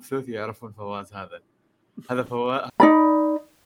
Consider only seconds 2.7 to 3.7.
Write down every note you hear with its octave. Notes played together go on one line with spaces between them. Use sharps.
D#4 D5 B5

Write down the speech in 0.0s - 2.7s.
بثوث يعرفون فواز هذا. هذا فواز